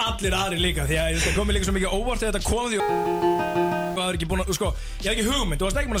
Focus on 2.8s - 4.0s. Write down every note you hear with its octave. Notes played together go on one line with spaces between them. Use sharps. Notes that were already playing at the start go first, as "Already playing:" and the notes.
Already playing: G#4 A#4
F3
F3
F3
D#4
F3
D#4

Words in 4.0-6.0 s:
og það er ekki búin að, sko, ég hef ekki hugmynd, þú varst ekki búin